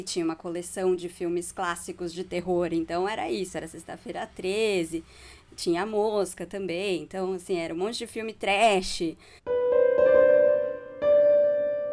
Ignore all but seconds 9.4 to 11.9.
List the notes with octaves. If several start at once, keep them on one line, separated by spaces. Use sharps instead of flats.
B4
C5
C5
D5
C5
D5